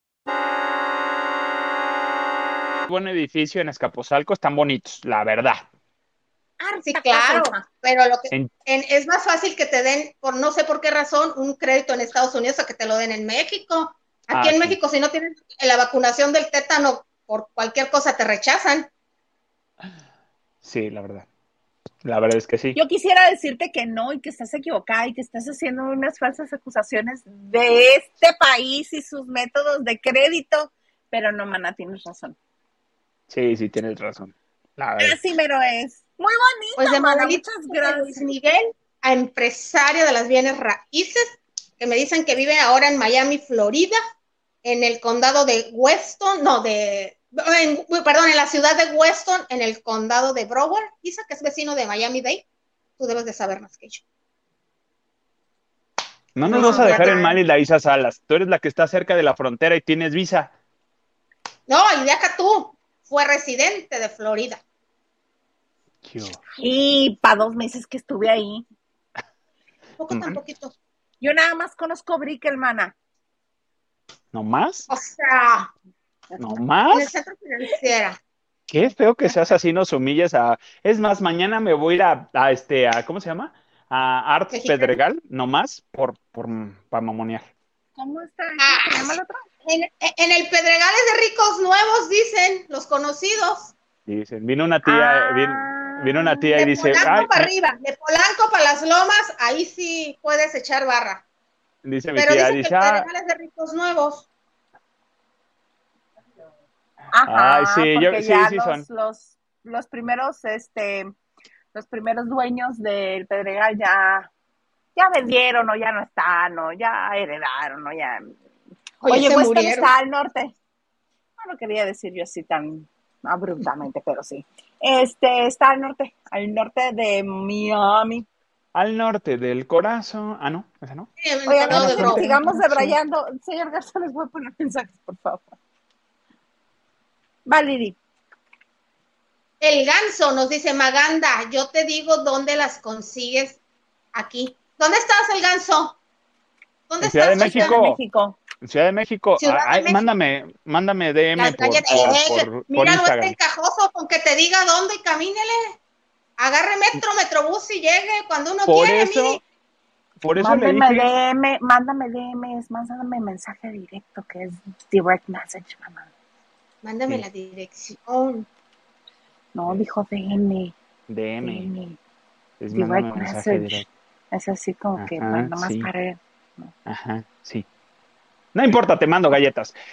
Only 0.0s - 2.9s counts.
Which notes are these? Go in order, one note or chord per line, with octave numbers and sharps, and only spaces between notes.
C#4 D4 F#4 G#4 C5 A#5